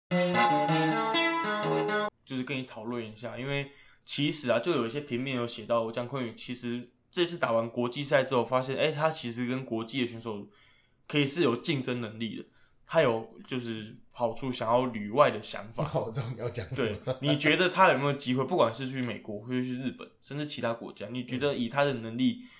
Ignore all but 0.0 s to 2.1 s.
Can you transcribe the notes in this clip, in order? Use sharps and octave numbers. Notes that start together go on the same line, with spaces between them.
F3
A2
D3
D#3
A3
E4
G#3
D#2
G#3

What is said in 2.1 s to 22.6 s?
就是跟你讨论一下，因为其实啊，就有一些平面有写到姜昆宇，其实这次打完国际赛之后，发现哎、他其实跟国际的选手可以是有竞争能力的，他有就是跑出想要旅外的想法。好，我知道你要讲什对。，你觉得他有没有机会？不管是去美国，或者是日本，甚至其他国家，你觉得以他的能力